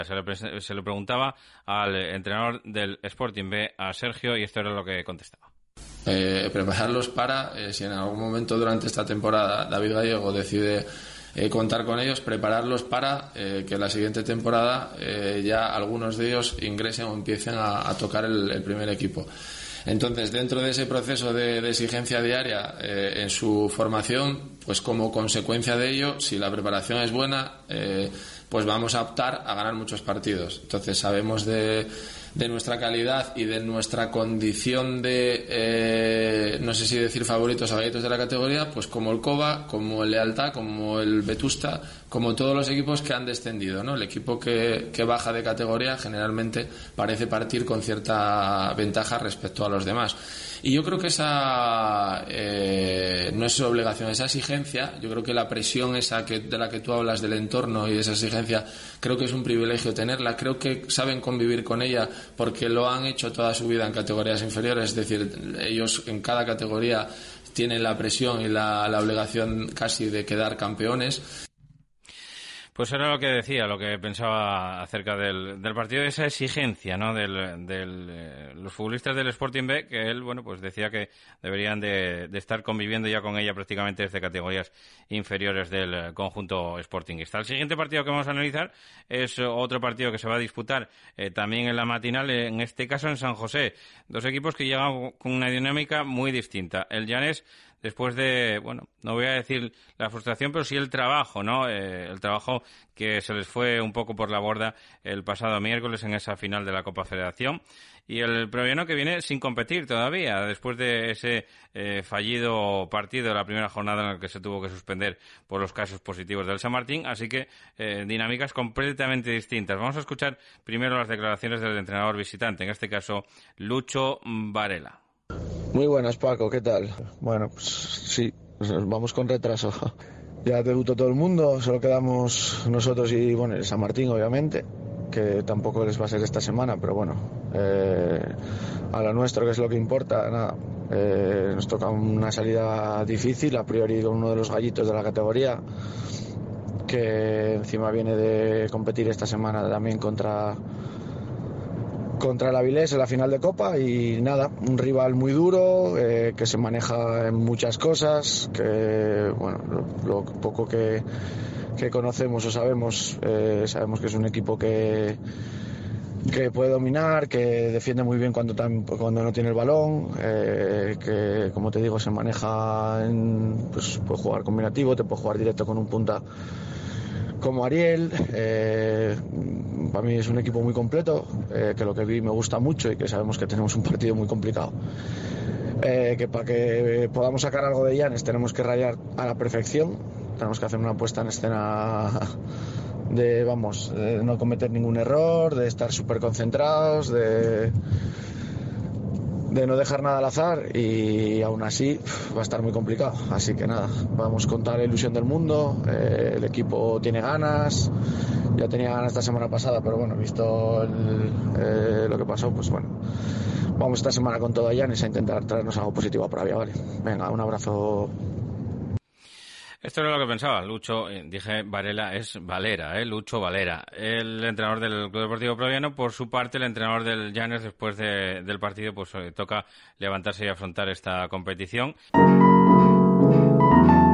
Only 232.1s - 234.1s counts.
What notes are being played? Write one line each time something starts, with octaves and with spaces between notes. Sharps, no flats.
F#2 C#3 F#3 A#3 A#5
B5
D2 C#3 F#3 A#3 B5
C#2 C#3 E3 A3
B5
E2 C#3 F#3 A#5
A5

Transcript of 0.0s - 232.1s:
Se le, se le preguntaba al entrenador del Sporting B, a Sergio, y esto era lo que contestaba. Prepararlos para, si en algún momento durante esta temporada David Gallego decide contar con ellos, prepararlos para que la siguiente temporada ya algunos de ellos ingresen o empiecen a, tocar el, primer equipo. Entonces, dentro de ese proceso de, exigencia diaria en su formación, pues como consecuencia de ello, si la preparación es buena, eh, pues vamos a optar a ganar muchos partidos. Entonces sabemos de, de nuestra calidad y de nuestra condición de, eh, no sé si decir favoritos a gallitos de la categoría, pues como el Cova, como el Lealtad, como el Vetusta, como todos los equipos que han descendido, ¿no? El equipo que, que baja de categoría generalmente parece partir con cierta ventaja respecto a los demás. Y yo creo que esa eh, no es obligación, esa exigencia, yo creo que la presión esa que, de la que tú hablas del entorno y esa exigencia, creo que es un privilegio tenerla, creo que saben convivir con ella porque lo han hecho toda su vida en categorías inferiores, es decir, ellos en cada categoría tienen la presión y la, la obligación casi de quedar campeones pues era lo que decía, lo que pensaba acerca del, del partido, esa exigencia, ¿no? Del, del eh, los futbolistas del Sporting B, que él, bueno, pues decía que deberían de, de, estar conviviendo ya con ella prácticamente desde categorías inferiores del conjunto Sportingista. El siguiente partido que vamos a analizar es otro partido que se va a disputar eh, también en la matinal, en este caso en San José. Dos equipos que llegan con una dinámica muy distinta. El Llanes después de, bueno, no voy a decir la frustración, pero sí el trabajo, ¿no? Eh, el trabajo que se les fue un poco por la borda el pasado miércoles en esa final de la Copa Federación. Y el Proviano que viene sin competir todavía, después de ese eh, fallido partido de la primera jornada en el que se tuvo que suspender por los casos positivos del San Martín. Así que eh, dinámicas completamente distintas. Vamos a escuchar primero las declaraciones del entrenador visitante, en este caso Lucho Varela. Muy buenas, Paco, ¿qué tal? Bueno, pues sí, vamos con retraso. Ya debutó todo el mundo, solo quedamos nosotros y, bueno, el San Martín, obviamente, que tampoco les va a ser esta semana, pero bueno, eh, a lo nuestro, que es lo que importa, nada. Eh, nos toca una salida difícil, a priori con uno de los gallitos de la categoría, que encima viene de competir esta semana también contra contra el Avilés en la final de Copa y nada, un rival muy duro, eh, que se maneja en muchas cosas, que bueno, lo, poco que, conocemos o sabemos, eh, sabemos que es un equipo que que puede dominar, que defiende muy bien cuando, cuando no tiene el balón, eh, que como te digo se maneja en, pues puede jugar combinativo, te puede jugar directo con un punta como Ariel. Eh, para mí es un equipo muy completo, eh, que lo que vi me gusta mucho y que sabemos que tenemos un partido muy complicado. Eh, que para que podamos sacar algo de Llanes tenemos que rayar a la perfección, tenemos que hacer una puesta en escena de, vamos, de no cometer ningún error, de estar súper concentrados, de de no dejar nada al azar y aún así va a estar muy complicado. Así que nada, vamos con toda la ilusión del mundo, eh, el equipo tiene ganas, ya tenía ganas esta semana pasada, pero bueno, visto eh, lo que pasó, pues bueno, vamos esta semana con todo allá a intentar traernos algo positivo a Pravia, ¿vale? Venga, un abrazo esto era lo que pensaba. Lucho, eh, dije Varela, es Valera, ¿eh? Lucho Valera. El entrenador del Club Deportivo Proviano, por su parte, el entrenador del Llanes, después del partido, pues eh, toca levantarse y afrontar esta competición